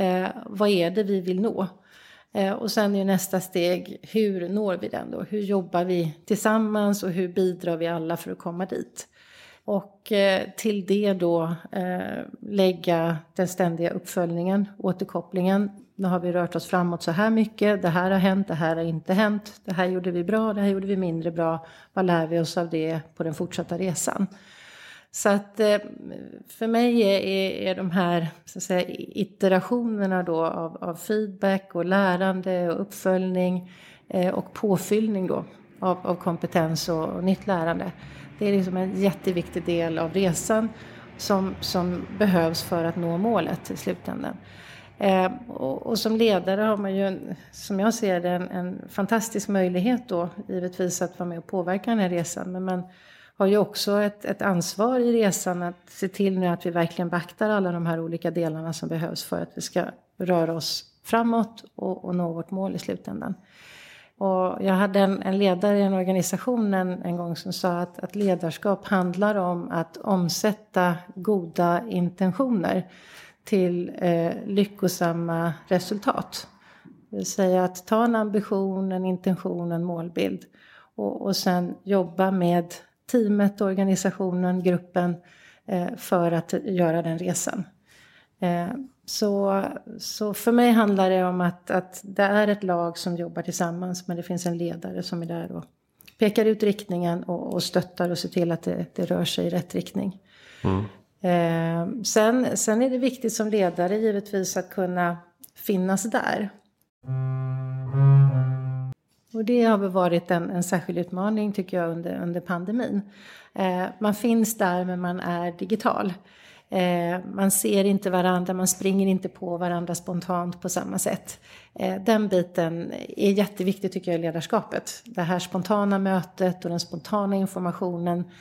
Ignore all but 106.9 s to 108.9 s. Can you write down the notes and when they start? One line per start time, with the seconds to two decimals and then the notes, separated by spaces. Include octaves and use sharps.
107.05 C3
107.90 C#3
108.31 C3